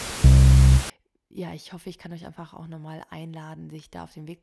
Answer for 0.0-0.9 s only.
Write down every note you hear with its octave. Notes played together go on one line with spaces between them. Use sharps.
C2